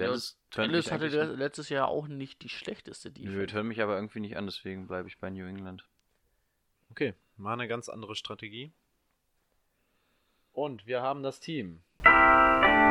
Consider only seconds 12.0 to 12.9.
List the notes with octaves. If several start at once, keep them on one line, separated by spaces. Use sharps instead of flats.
C4 E4 G4 A#4 E5
A3 D4 G4 D5